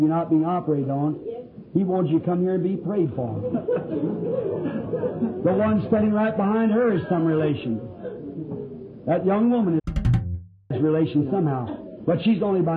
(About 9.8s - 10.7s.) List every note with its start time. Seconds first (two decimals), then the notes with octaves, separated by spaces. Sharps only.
9.87 D#3
9.96 G#3
10.05 B2
10.14 F2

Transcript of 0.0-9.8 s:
you not being operated on. He wants you to come here and be prayed for. the one standing right behind her is some relation. That young woman